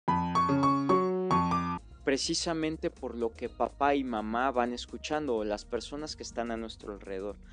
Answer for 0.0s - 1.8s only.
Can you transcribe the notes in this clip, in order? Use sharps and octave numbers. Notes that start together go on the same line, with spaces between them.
F2 B5
C#6
C#3
C#6
F#3 C#6
F2 C#6
D6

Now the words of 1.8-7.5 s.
precisamente por lo que papá y mamá van escuchando o las personas que están a nuestro alrededor.